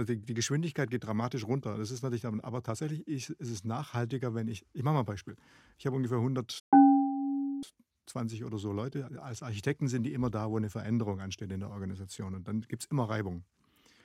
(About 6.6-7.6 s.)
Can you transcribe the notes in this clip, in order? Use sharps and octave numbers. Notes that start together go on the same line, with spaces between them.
C#4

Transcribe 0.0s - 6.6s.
Die, die Geschwindigkeit geht dramatisch runter. Das ist natürlich, aber, aber tatsächlich ist, ist es nachhaltiger, wenn ich. Ich mache mal ein Beispiel. Ich habe ungefähr